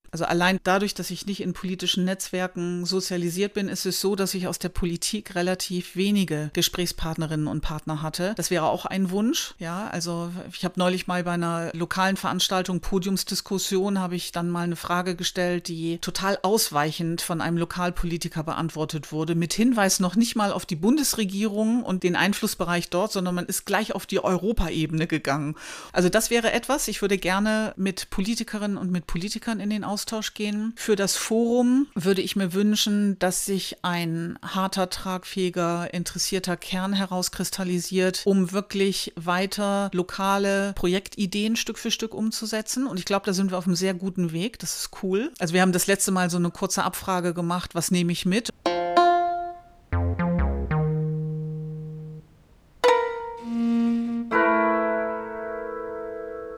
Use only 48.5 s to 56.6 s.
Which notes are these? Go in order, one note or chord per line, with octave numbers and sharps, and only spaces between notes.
F3
F4
F2
F3
C#2
D#3
A#4 B4
A#3
A3 E4 A#4 B4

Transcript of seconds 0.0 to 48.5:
Also allein dadurch, dass ich nicht in politischen Netzwerken sozialisiert bin, ist es so, dass ich aus der Politik relativ wenige Gesprächspartnerinnen und Partner hatte. Das wäre auch ein Wunsch. Ja, also ich habe neulich mal bei einer lokalen Veranstaltung Podiumsdiskussion habe ich dann mal eine Frage gestellt, die total ausweichend von einem Lokalpolitiker beantwortet wurde, mit Hinweis noch nicht mal auf die Bundesregierung und den Einflussbereich dort, sondern man ist gleich auf die Europaebene gegangen. Also das wäre etwas. Ich würde gerne mit Politikerinnen und mit Politikern in den Austausch Austausch gehen. Für das Forum würde ich mir wünschen, dass sich ein harter, tragfähiger, interessierter Kern herauskristallisiert, um wirklich weiter lokale Projektideen Stück für Stück umzusetzen. Und ich glaube, da sind wir auf einem sehr guten Weg. Das ist cool. Also wir haben das letzte Mal so eine kurze Abfrage gemacht, was nehme ich mit?